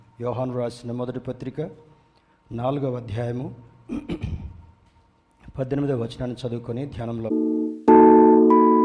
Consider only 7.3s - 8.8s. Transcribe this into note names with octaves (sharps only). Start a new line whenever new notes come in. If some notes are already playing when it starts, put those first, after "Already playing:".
Already playing: A#3 D#4 F#4 A4
A#3 D#4 F#4 A4 A5
B5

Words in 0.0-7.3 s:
యోహాన్ రాసిన మొదటి పత్రిక నాలుగవ అధ్యాయము. పద్దెనిమిదవ వచనాన్ని చదువుకొని ధ్యానంలో